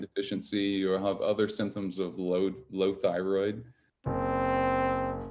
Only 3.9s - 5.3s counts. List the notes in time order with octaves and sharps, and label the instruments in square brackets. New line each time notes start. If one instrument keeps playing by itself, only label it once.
[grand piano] F#1 [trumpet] C4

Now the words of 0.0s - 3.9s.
deficiency or have other symptoms of low low thyroid